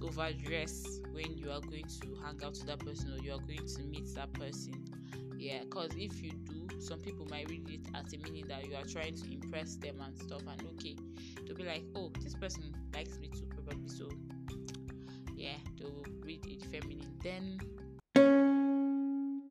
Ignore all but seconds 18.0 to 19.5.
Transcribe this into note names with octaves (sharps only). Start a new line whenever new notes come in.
C#4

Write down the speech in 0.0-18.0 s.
overdress when you are going to hang out with that person or you are going to meet that person. Yeah, because if you do, some people might read it as a meaning that you are trying to impress them and stuff. And okay, to be like, oh, this person likes me too, probably. So, yeah, they'll read it feminine. Then